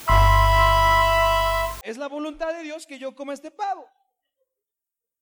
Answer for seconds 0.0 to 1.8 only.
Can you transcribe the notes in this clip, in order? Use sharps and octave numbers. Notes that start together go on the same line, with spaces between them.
G1 E5 B5 C6 E6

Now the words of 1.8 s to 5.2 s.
Es la voluntad de Dios que yo coma este pavo.